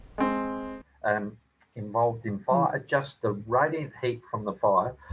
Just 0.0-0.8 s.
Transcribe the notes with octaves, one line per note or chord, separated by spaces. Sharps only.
G#3 C4